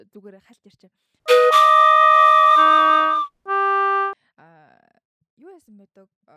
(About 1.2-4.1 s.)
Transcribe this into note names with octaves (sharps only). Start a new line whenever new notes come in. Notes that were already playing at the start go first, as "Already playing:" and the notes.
B4 D#5
D6
D#4
G4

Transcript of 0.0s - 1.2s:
зүгээр хальт ирчээ.